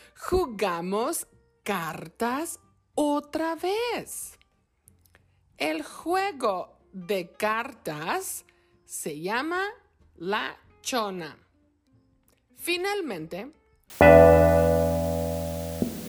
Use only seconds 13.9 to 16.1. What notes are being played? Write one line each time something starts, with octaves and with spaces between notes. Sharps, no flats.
E2 D4 B4 E5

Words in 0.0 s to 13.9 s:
jugamos cartas otra vez. El juego de cartas se llama La Chona. Finalmente,